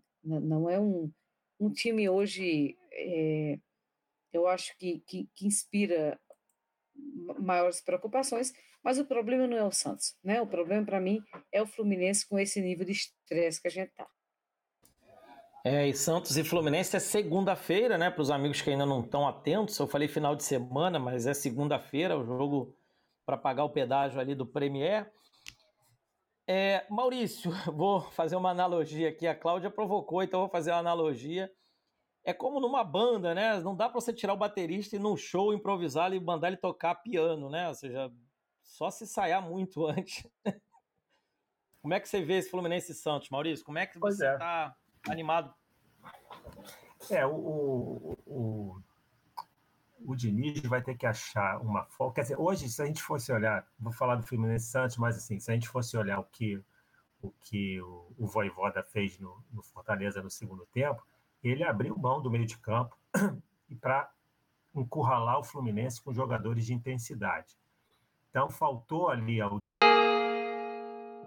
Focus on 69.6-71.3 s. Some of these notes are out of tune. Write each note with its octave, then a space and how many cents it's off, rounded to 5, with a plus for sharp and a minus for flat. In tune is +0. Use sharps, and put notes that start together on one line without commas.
A#3 +0 G#4 +0